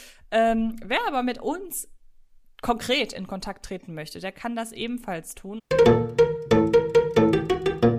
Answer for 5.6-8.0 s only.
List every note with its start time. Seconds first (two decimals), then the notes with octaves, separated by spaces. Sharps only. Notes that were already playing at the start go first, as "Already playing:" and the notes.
5.71 C5
5.79 A#4
5.86 A#2 A4
6.19 A#4
6.51 A2 A4
6.74 A#4
6.95 A#4
7.17 A2 A4
7.33 G4
7.50 F#4
7.66 G4
7.83 A#2